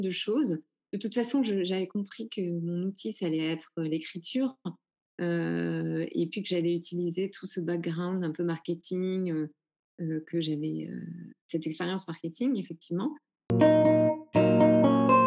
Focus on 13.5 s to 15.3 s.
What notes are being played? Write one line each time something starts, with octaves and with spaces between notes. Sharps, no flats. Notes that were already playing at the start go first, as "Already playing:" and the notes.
Already playing: A#2 F#3 A#3
D#4
D#4
A#2 F#3 A#3 D#4
D#4
C#4
C5